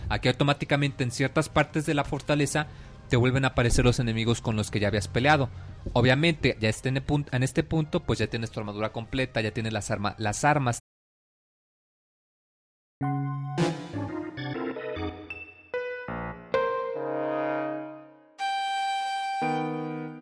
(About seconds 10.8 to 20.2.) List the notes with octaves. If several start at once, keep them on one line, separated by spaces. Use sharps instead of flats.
C#3 F#5 C6
D3 E3 F3
G#2 C#4 D4
D#4 F4
C3 D4 F#5 G#6 A6
C4 E4 F4 A4 A#4
A4 B4 D#5
F2 D#4 G#4 F#5 D6
E7
B4
A#1
A#4 C5
C#3 D#4
G5
D#3 B3 D7